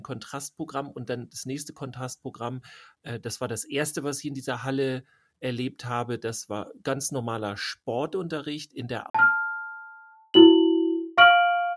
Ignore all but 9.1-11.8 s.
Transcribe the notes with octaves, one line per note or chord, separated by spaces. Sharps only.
A5 F6
E4 F#4 F#7
F5 C#6 F6 D7 F#7